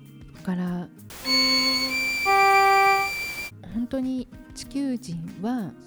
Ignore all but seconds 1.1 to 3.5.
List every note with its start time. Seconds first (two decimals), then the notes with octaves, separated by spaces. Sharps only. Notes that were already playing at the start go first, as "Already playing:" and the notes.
1.24 C4 C#7
1.92 D7
2.27 G4